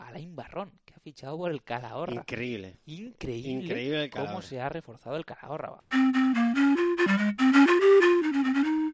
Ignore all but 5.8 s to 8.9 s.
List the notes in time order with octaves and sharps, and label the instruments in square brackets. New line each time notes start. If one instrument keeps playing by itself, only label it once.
[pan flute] C4
C4
A#3
C#4
F4
F4
G3
G#3
C4
C#4
F4
G4
F4
D#4
C#4
C4
C#4
D#4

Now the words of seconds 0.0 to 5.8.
Alain Barrón, que ha fichado por el Calahorra. Increíble. Increíble, Increíble el cómo se ha reforzado el Calahorra.